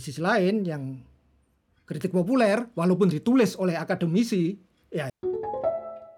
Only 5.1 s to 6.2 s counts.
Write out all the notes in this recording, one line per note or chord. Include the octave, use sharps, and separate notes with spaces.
F#4
A4
G#5
C5
E5